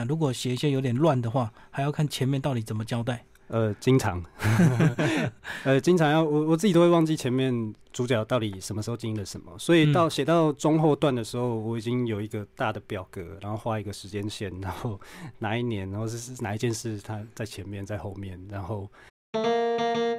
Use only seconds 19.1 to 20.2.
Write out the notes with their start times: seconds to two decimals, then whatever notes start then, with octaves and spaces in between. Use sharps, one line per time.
19.34 A3
19.44 A#3
19.78 A#3
19.95 A#3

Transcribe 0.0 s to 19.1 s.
如果写一些有点乱的话，还要看前面到底怎么交代。呃，经常，呃，经常要我我自己都会忘记前面主角到底什么时候经历了什么，所以到写到中后段的时候，我已经有一个大的表格，然后画一个时间线，然后哪一年，然后是是哪一件事它在前面，在后面，然后